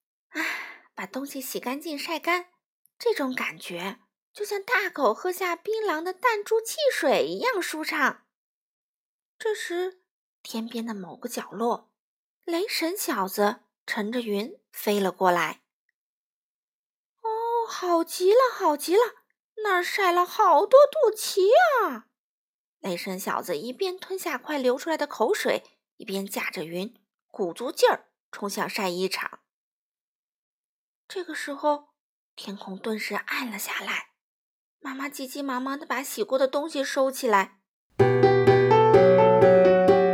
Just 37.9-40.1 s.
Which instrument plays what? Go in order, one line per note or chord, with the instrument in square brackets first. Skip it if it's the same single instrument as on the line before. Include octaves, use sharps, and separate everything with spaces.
[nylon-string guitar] B2 [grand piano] G4
[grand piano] G4
[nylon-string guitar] B2 [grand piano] G4
[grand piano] A4
[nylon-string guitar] F#3 [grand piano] G4
[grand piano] A4
[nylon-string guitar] F#3 [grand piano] G4
[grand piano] F#4
[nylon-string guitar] F#4 [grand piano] G4